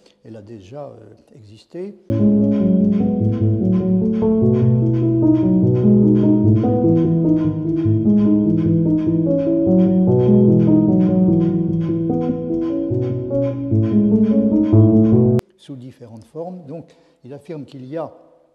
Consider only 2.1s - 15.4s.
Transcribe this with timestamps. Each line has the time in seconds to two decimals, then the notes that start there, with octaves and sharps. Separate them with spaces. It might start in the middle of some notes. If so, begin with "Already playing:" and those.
Already playing: A2 C#4
2.19 G#3
2.39 C#4
2.60 F#3
2.80 G#3
3.00 B3
3.20 A2
3.40 A2
3.60 F#3
3.80 F#3
4.01 A3
4.22 A3
4.41 B2
4.61 B2
4.82 E4
5.02 E4
5.22 D#4
5.43 F#3
5.62 B2
5.83 G#3
6.03 D#4
6.23 D#4
6.43 A2
6.63 B3
6.84 E3
7.04 E3
7.24 D#4
7.44 D#3
7.65 E4
7.84 A2
8.05 G#3
8.25 D#4
8.45 E3
8.65 E3
8.85 D#4
9.07 E3
9.26 C#4
9.46 E4
9.67 F#3
9.86 F#3
10.07 B2
10.27 G#3
10.48 E3
10.67 D#4
10.88 F#3
11.09 F#3
11.28 E3
11.49 E3
11.68 E3
11.89 E3
12.10 B3
12.29 B3
12.50 E4
12.69 C#4
12.90 B2
13.10 B2
13.30 C#4
13.50 C#4
13.71 A2
13.91 G#3
14.11 A3
14.31 C#4
14.52 D#4
14.72 A2
14.93 A3
15.12 B2